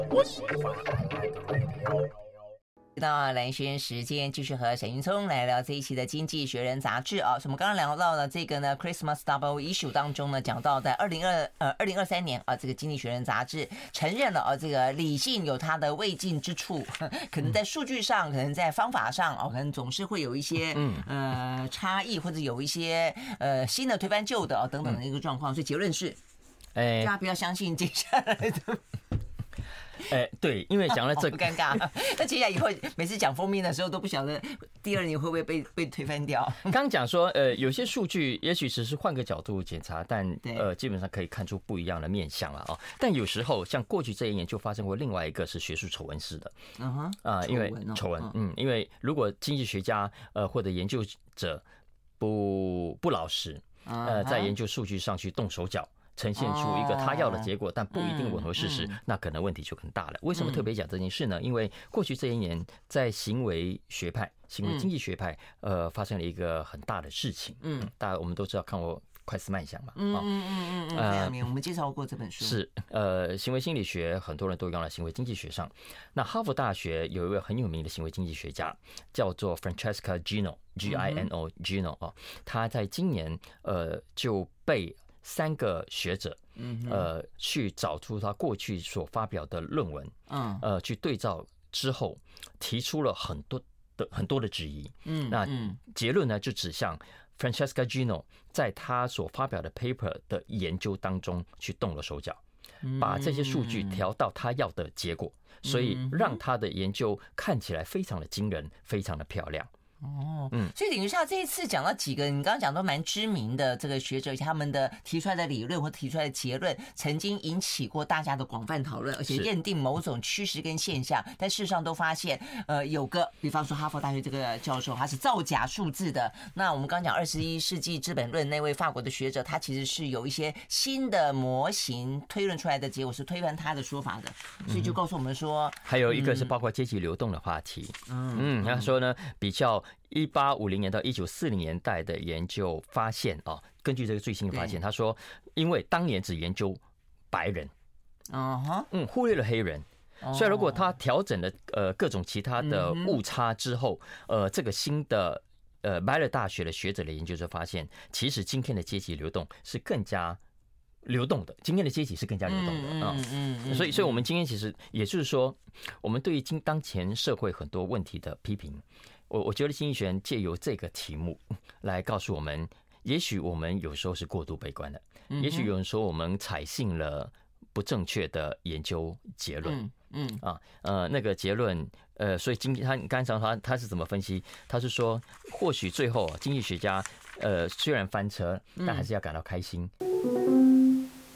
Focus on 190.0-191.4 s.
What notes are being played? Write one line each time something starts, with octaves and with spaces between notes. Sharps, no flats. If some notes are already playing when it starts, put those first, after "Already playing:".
F#4
A4
B3
F#4
C4